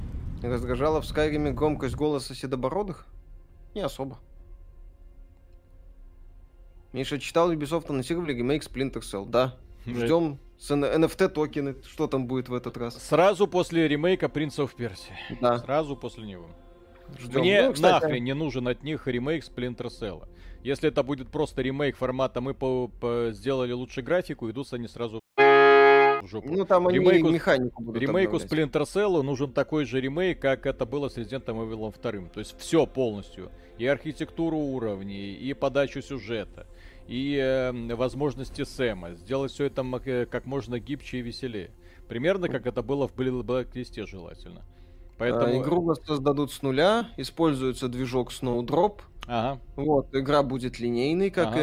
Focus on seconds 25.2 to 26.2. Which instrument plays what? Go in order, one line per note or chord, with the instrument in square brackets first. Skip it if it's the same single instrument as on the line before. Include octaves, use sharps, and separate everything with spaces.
[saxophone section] C#3 F4 G#4